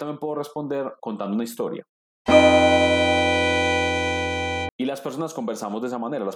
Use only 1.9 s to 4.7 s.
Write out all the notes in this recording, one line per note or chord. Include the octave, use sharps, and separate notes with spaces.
F2 D#4 B4 G5 D#6